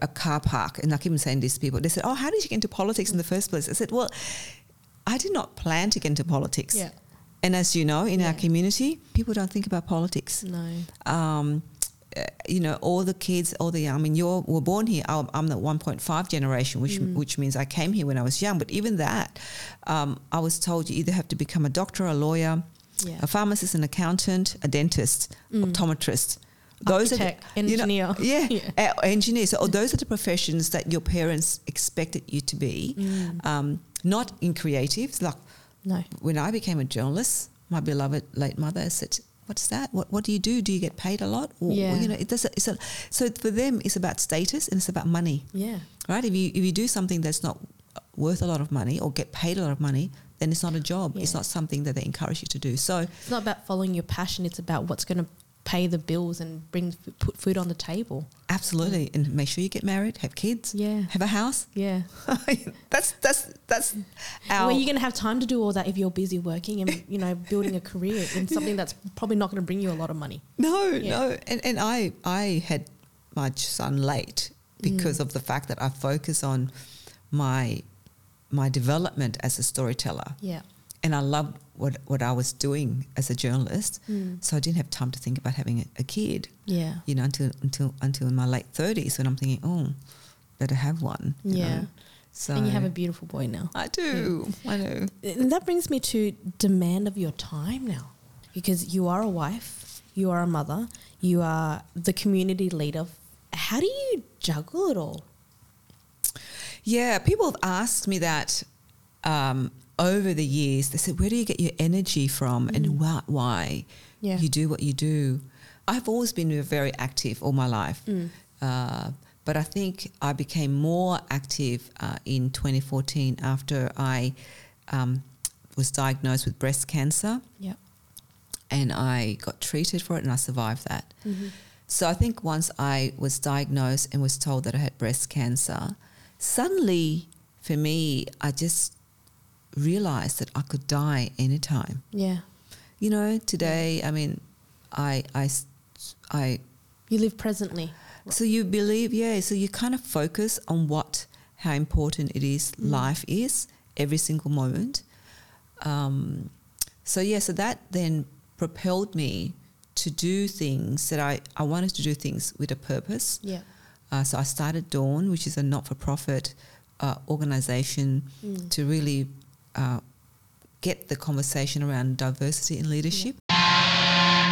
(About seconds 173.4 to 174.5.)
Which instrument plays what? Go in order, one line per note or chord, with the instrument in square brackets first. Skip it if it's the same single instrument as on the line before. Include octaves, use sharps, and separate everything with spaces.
[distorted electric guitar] F3 F#3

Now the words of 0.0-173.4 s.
a car park. And I keep on saying this to people. They said, Oh, how did you get into politics in the first place? I said, Well, I did not plan to get into politics. Yeah. And as you know, in our community, people don't think about politics. No. Um, uh, you know, all the kids, all the, I mean, you were born here. I'm, I'm the 1.5 generation, which Mm. which means I came here when I was young. But even that, um, I was told you either have to become a doctor, a lawyer, Yeah. a pharmacist, an accountant, a dentist, Mm. optometrist. Architect, are the, you know, engineer. yeah, Yeah. uh, engineer. So those are the professions that your parents expected you to be. Mm. Um, not in creatives. Like No. when I became a journalist, my beloved late mother said, "What's that? What What do you do? Do you get paid a lot? Or, Yeah. you know, it does. It's a, so for them, it's about status and it's about money, Yeah. right? If you if you do something that's not worth a lot of money or get paid a lot of money, then it's not a job. It's not something that they encourage you to do. So It's not about following your passion. It's about what's going to pay the bills and bring put food on the table. absolutely, and make sure you get married, have kids, Yeah. have a house. Yeah. that's that's that's our. Where you're going to have time to do all that if you're busy working and you know building a career in something that's probably not going to bring you a lot of money. No, Yeah. no, and and I I had my son late because Mm. of the fact that I focus on my my development as a storyteller, Yeah. And I loved what what I was doing as a journalist. Mm. So I didn't have time to think about having a, a kid, Yeah. you know, until until until in my late thirties when I'm thinking, oh, better have one. you Yeah. know. So and you have a beautiful boy now. I do. I know. And that brings me to demand of your time now. Because you are a wife, you are a mother, you are the community leader. How do you juggle it all? Yeah, people have asked me that um, over the years. They said, "Where do you get your energy from, and why, why Yeah. you do what you do?" I've always been very active all my life, Mm. uh, but I think I became more active uh, in 2014 after I um, was diagnosed with breast cancer, Yeah. and I got treated for it, and I survived that. So I think once I was diagnosed and was told that I had breast cancer, suddenly for me, I just realized that I could die anytime. Yeah. You know, today, I mean, I, I, I. You live presently. so you believe, yeah, so you kind of focus on what, how important it is, life is, every single moment. Um, so yeah, so that then propelled me to do things that I, I wanted to do things with a purpose. Yeah. Uh, so I started Dawn, which is a not-for-profit uh, organization Mm. to really uh, get the conversation around diversity in leadership